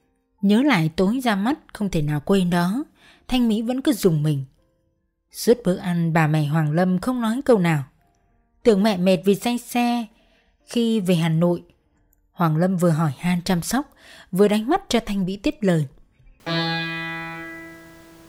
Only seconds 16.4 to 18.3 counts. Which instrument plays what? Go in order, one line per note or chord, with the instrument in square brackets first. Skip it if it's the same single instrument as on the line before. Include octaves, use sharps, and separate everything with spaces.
[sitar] E3